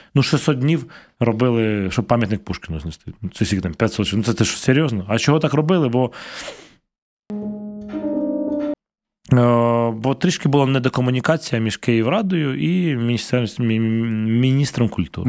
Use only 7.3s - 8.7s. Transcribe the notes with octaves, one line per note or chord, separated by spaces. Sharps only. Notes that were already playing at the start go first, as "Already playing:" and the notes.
Already playing: G#3
G#3
D#4
D4
C4
D4